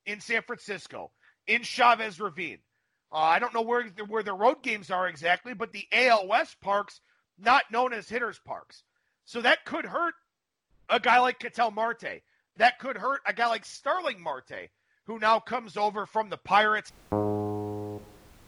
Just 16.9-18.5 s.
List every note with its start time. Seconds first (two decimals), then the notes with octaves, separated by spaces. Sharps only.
17.12 G#2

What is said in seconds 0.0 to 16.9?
in San Francisco, in Chavez Ravine. Uh, I don't know where where the road games are exactly, but the AL West parks not known as hitters parks, so that could hurt a guy like Ketel Marte. That could hurt a guy like Starling Marte, who now comes over from the Pirates.